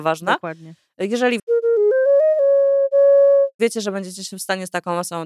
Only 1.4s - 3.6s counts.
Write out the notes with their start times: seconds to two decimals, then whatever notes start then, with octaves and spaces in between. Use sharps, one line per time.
1.48 A#4
1.62 A#4
1.77 G#4
1.91 C5
2.06 C#5
2.20 D#5
2.34 D#5
2.39 C#5
2.92 C#5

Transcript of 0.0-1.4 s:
ważna. Dokładnie. Jeżeli